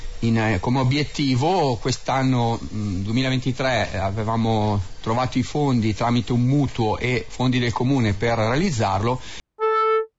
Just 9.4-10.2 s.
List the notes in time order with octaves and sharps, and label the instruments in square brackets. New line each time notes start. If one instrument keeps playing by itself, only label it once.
[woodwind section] A4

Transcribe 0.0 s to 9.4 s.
in, eh, come obiettivo. Quest'anno mh, 2023 avevamo trovato i fondi tramite un mutuo e fondi del comune per realizzarlo,